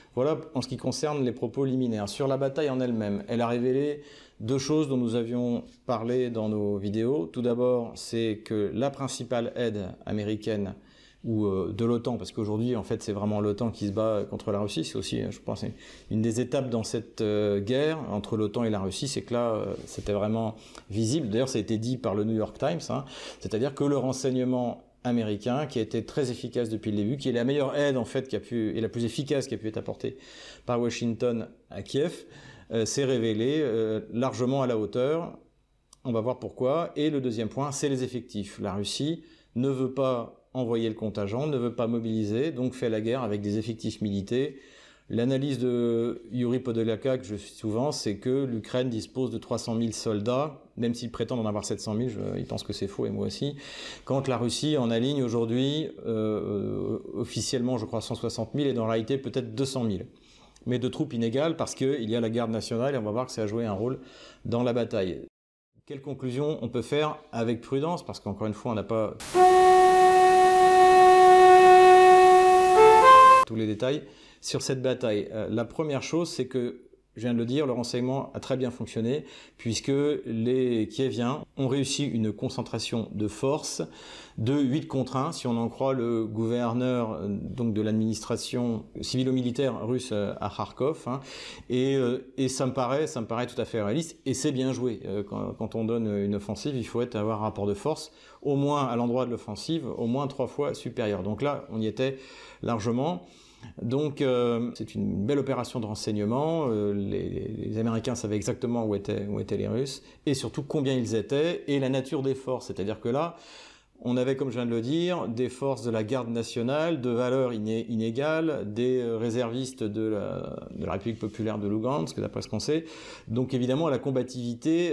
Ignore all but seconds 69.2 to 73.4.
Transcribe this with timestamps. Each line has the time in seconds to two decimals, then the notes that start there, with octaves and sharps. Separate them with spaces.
69.35 F#4
72.76 A4
73.04 C5